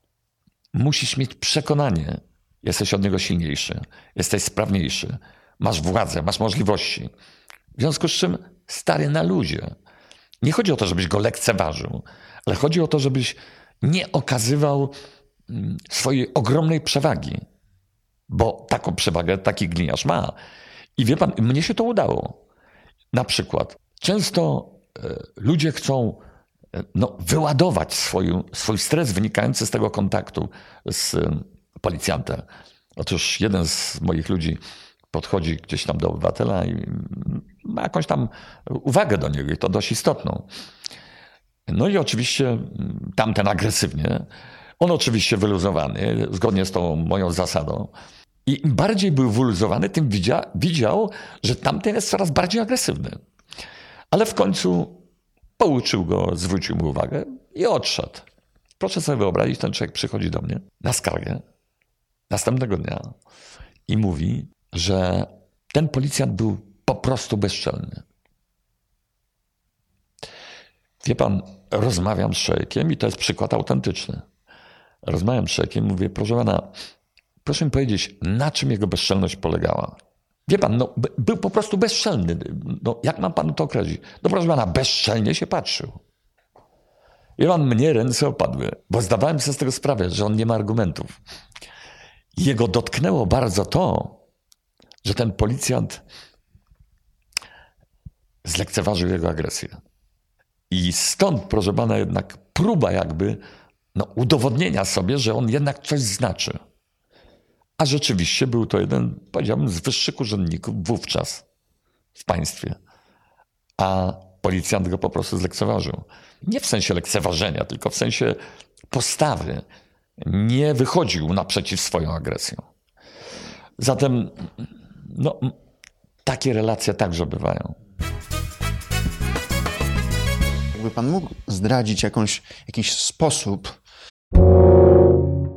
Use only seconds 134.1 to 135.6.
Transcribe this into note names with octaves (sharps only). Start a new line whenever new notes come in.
F2 A#2 C#3 F3 F#3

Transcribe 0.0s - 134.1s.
musisz mieć przekonanie, Jesteś od niego silniejszy, jesteś sprawniejszy, masz władzę, masz możliwości. W związku z czym stary na luzie. Nie chodzi o to, żebyś go lekceważył, ale chodzi o to, żebyś nie okazywał mm, swojej ogromnej przewagi, bo taką przewagę taki gliniarz ma. I wie pan, mnie się to udało. Na przykład, często e, ludzie chcą no, wyładować swój, swój stres wynikający z tego kontaktu z e, policjantem. Otóż jeden z moich ludzi podchodzi gdzieś tam do obywatela i ma jakąś tam uwagę do niego i to dość istotną. No i oczywiście tamten agresywnie, on oczywiście wyluzowany, zgodnie z tą moją zasadą. I im bardziej był wyluzowany, tym widział, widział, że tamten jest coraz bardziej agresywny. Ale w końcu pouczył go, zwrócił mu uwagę i odszedł. Proszę sobie wyobrazić, ten człowiek przychodzi do mnie na skargę następnego dnia i mówi, że ten policjant był po prostu bezczelny. Wie pan, rozmawiam z człowiekiem i to jest przykład autentyczny. Rozmawiam z człowiekiem, mówię, proszę pana, proszę mi powiedzieć, na czym jego bezczelność polegała? Wie pan, no, był po prostu bezczelny. No, jak mam panu to określić? No proszę pana, bezczelnie się patrzył. I pan, mnie ręce opadły, bo zdawałem sobie z tego sprawę, że on nie ma argumentów. Jego dotknęło bardzo to, że ten policjant zlekceważył jego agresję. I stąd, proszę pana, jednak próba jakby no, udowodnienia sobie, że on jednak coś znaczy. A rzeczywiście był to jeden, powiedziałbym, z wyższych urzędników wówczas w państwie. A policjant go po prostu zlekceważył. Nie w sensie lekceważenia, tylko w sensie postawy. Nie wychodził naprzeciw swoją agresją. Zatem no, takie relacje także bywają. Jakby pan mógł zdradzić jakąś, jakiś sposób,